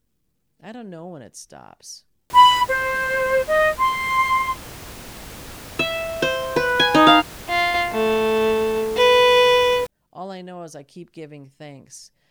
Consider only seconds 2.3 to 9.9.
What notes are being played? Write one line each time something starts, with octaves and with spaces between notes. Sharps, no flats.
B5
C5
D#5
C6
E5
C5
B4
G#5
D#4
F5
F4
A3
B4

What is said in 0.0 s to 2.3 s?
I don't know when it stops.